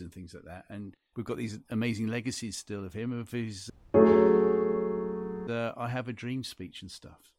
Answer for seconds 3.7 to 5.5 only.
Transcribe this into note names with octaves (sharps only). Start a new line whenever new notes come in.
F#3 A3 C#4 G#4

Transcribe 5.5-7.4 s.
uh, I Have a Dream speech and stuff.